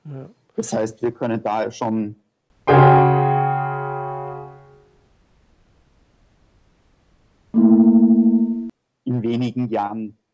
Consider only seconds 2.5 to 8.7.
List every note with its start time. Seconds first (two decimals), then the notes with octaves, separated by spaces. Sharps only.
2.67 C#3 F#4 G#4 G5 C6
7.54 A3 A#3 E4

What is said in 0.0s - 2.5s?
Ja. Das heißt, wir können da schon